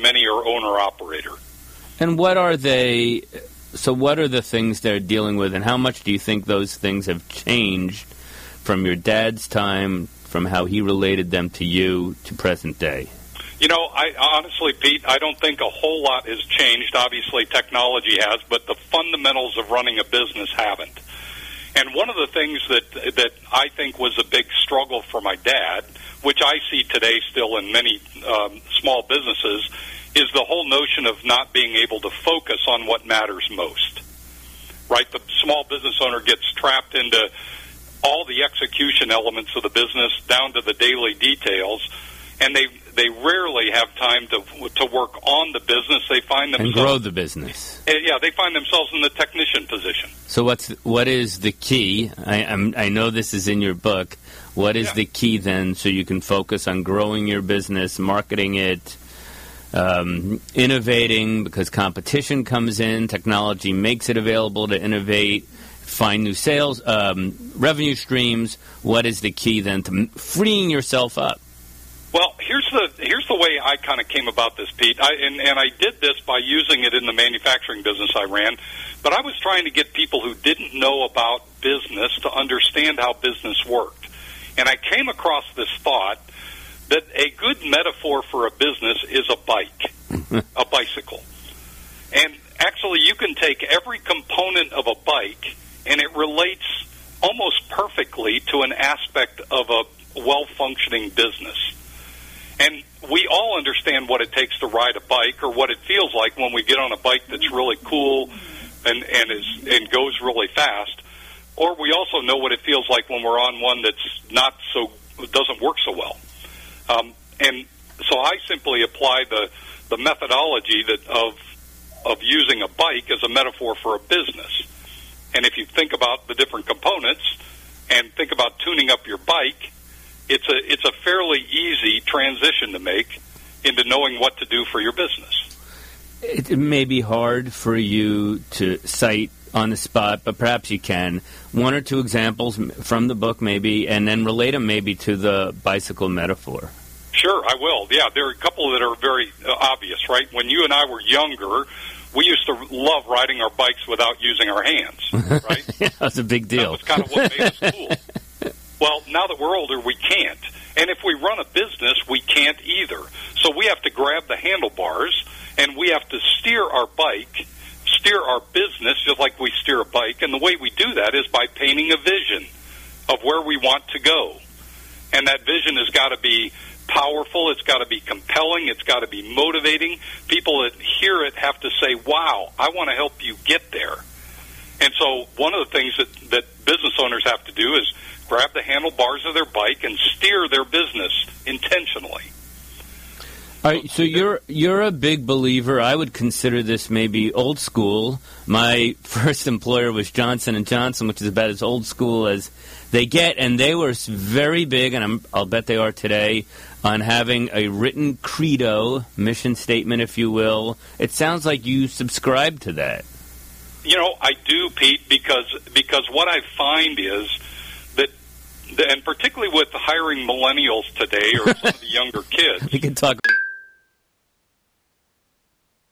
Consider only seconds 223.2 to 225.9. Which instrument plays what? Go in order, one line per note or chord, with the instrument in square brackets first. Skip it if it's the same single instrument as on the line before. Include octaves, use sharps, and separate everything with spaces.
[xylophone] G6 G#6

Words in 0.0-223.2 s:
Many are owner operator. And what are they? So, what are the things they're dealing with, and how much do you think those things have changed from your dad's time, from how he related them to you, to present day? You know, I honestly, Pete, I don't think a whole lot has changed. Obviously, technology has, but the fundamentals of running a business haven't. And one of the things that that I think was a big struggle for my dad, which I see today still in many um, small businesses, is the whole notion of not being able to focus on what matters most. right? The small business owner gets trapped into all the execution elements of the business down to the daily details, and they they rarely have time to to work on the business. They find themselves and grow the business. Uh, yeah, they find themselves in the technician position. So what's what is the key? I I'm, i know this is in your book. What is yeah. the key then, so you can focus on growing your business, marketing it? Um, innovating because competition comes in, technology makes it available to innovate find new sales, um, revenue streams. What is the key then to freeing yourself up? Well, here's the here's the way I kind of came about this, Pete. I, and, and I did this by using it in the manufacturing business I ran. But I was trying to get people who didn't know about business to understand how business worked. And I came across this thought that a good metaphor for a business is a bike, a bicycle. And actually, you can take every component of a bike and it relates almost perfectly to an aspect of a well functioning business. And we all understand what it takes to ride a bike or what it feels like when we get on a bike that's really cool and, and is and goes really fast. Or we also know what it feels like when we're on one that's not so doesn't work so well. Um, and so I simply apply the the methodology that of of using a bike as a metaphor for a business. And if you think about the different components and think about tuning up your bike, it's a it's a fairly easy transition to make into knowing what to do for your business. It may be hard for you to cite on the spot, but perhaps you can. One or two examples from the book, maybe, and then relate them maybe to the bicycle metaphor. Sure, I will. Yeah, there are a couple that are very uh, obvious, right? When you and I were younger, we used to love riding our bikes without using our hands, right? yeah, that's a big deal. That was kind of what made us cool. Well, now that we're older, we can't. And if we run a business, we can't either. So we have to grab the handlebars and we have to steer our bike, steer our business just like we steer a bike. And the way we do that is by painting a vision of where we want to go. And that vision has got to be powerful. It's got to be compelling. It's got to be motivating. People that hear it have to say, wow, I want to help you get there. And so one of the things that, that business owners have to do is grab the handlebars of their bike and steer their business intentionally. All right, so you're you're a big believer. I would consider this maybe old school. My first employer was Johnson and Johnson, which is about as old school as they get, and they were very big, and i will bet they are today, on having a written credo, mission statement, if you will. It sounds like you subscribe to that. You know, I do, Pete, because because what I find is and particularly with hiring millennials today or some of the younger kids, we can talk